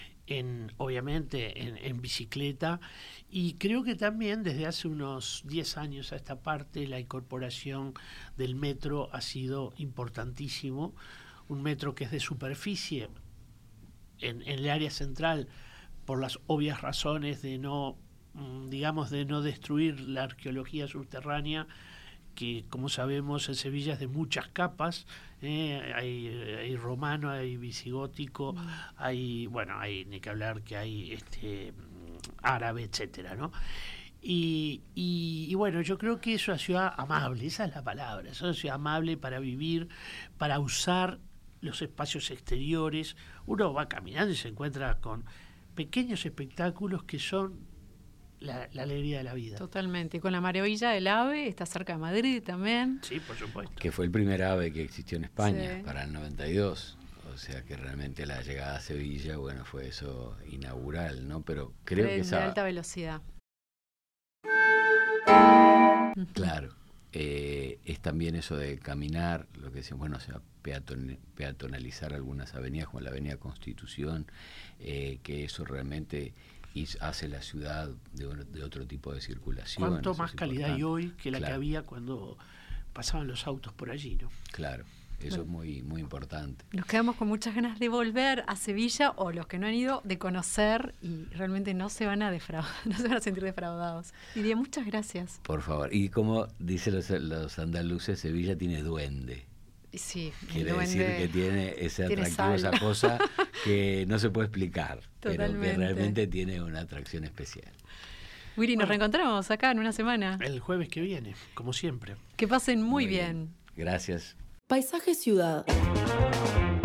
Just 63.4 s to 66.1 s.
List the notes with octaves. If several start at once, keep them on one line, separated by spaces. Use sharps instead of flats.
A4 G6
G#3 A#3 E4 A4 D#5 G5 B5